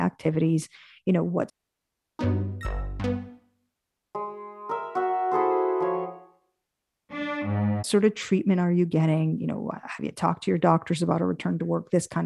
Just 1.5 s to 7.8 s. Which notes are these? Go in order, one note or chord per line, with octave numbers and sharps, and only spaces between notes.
G2 F#3 B3 D#4
G1 E6 A#6
G2 B3
G#3
A#4 E5
F#4 E5
E4 G#4 A4 C5
F3 C#5
D4
G#2